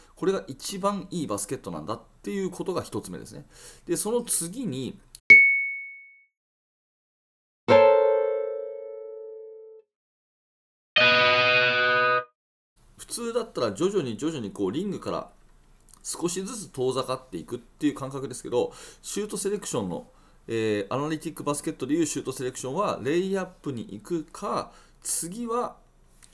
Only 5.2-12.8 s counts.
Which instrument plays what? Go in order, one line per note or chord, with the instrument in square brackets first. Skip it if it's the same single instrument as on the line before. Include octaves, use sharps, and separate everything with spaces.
[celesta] C#7
[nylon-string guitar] A4 A#4 C5 C#5 A5
[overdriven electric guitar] B4 D#5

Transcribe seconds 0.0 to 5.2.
これが一番いいバスケットなんだっていうことが1つ目ですね。で、その次に、